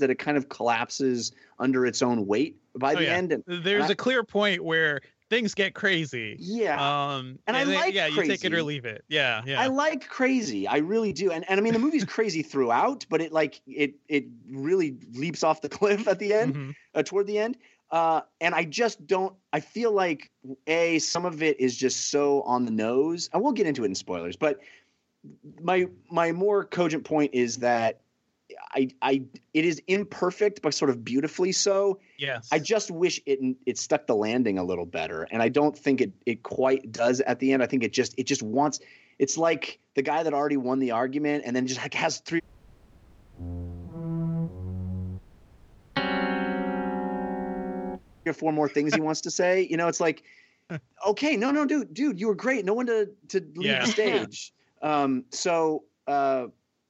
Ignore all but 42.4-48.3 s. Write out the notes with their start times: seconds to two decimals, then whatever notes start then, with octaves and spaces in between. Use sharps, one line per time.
43.35 F2
43.91 E3
44.50 F#2
45.97 F#3 G3 C4 C#4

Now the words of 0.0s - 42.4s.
that it kind of collapses under its own weight by Oh, the yeah. end and There's and I- a clear point where things get crazy. Yeah. Um, And I then- like yeah, you take it or leave it. Yeah, yeah. I like crazy. I really do. And and I mean the movie's crazy throughout, but it like it it really leaps off the cliff at the end, Mm-hmm. uh, toward the end. Uh, and I just don't. I feel like a some of it is just so on the nose. I won't get into it in spoilers, but my my more cogent point is that I I it is imperfect, but sort of beautifully so. Yes. I just wish it it stuck the landing a little better, and I don't think it it quite does at the end. I think it just it just wants. It's like the guy that already won the argument, and then just like has three